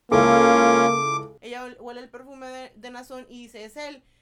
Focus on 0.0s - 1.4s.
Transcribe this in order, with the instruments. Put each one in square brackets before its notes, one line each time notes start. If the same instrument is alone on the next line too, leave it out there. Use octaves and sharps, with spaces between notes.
[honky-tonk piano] C#2 E4 A4 [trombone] A#3 [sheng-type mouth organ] C#4 F4 [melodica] D6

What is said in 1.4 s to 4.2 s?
Ella huele el perfume de, de Nazón y dice, es él.